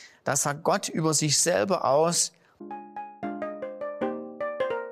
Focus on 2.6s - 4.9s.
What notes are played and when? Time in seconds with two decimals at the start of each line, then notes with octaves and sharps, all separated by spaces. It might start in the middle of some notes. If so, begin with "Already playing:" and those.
Already playing: G#3 D4 F4
2.71 G#5
2.96 G#5
3.23 G#3 D4 F4 F5
3.42 D#5
3.62 C5
3.81 D5
4.01 A#3 D#4 G4 C5
4.41 D5
4.60 C5
4.70 A#4